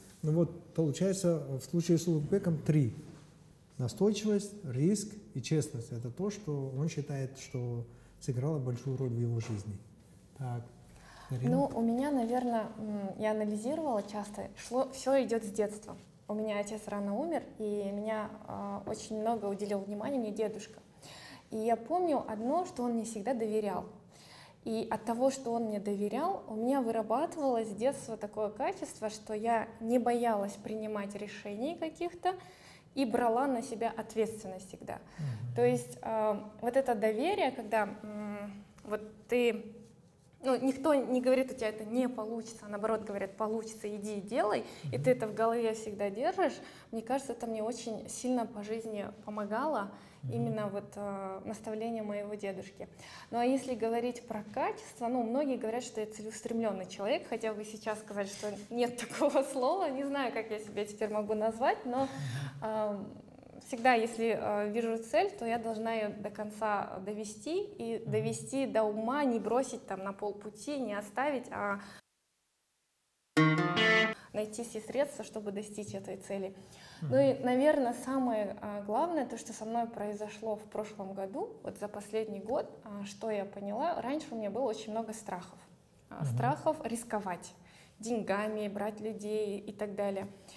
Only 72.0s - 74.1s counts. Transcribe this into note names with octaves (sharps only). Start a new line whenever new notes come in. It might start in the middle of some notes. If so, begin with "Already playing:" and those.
D#3
F3
A3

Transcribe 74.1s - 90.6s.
найти все средства, чтобы достичь этой цели. Ну и, наверное, самое э, главное, то, что со мной произошло в прошлом году, вот за последний год, э, что я поняла, раньше у меня было очень много страхов. Э, страхов рисковать деньгами, брать людей и так далее.